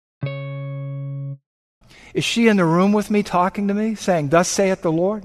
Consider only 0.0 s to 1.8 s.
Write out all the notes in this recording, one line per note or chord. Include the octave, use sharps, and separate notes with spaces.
C#3 C#5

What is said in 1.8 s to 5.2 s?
Is she in the room with me talking to me, saying, Thus saith the Lord?